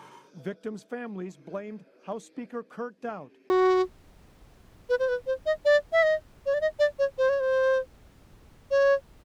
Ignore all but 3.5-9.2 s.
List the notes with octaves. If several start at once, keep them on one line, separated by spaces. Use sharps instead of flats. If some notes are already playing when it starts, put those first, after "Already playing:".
Already playing: F#4
B4
C5
B4
C5
D#5
D5
E5
D#5
C#5
D5
D#5
D5
C#5
C5
C#5
C5
C#5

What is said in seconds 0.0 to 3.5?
Victims' families blamed House Speaker Kurt Daudt